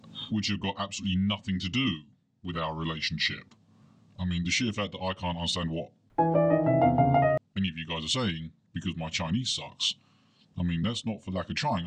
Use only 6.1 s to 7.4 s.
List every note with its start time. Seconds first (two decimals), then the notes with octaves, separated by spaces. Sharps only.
6.18 E3 G#5
6.34 E3 D5
6.50 D#3 D#5
6.66 C3 E5
6.82 E2 F5
6.98 C#3 F5
7.14 F5
7.22 D#5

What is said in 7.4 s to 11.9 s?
any of you guys are saying because my Chinese sucks I mean, that's not for lack of trying.